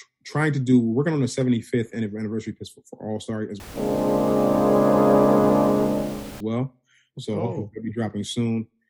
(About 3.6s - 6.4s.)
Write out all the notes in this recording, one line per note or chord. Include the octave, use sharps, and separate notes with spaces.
A#2 C#3 G#3 A#3 C4 D4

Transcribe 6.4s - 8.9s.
well. So Oh. it'll be dropping soon.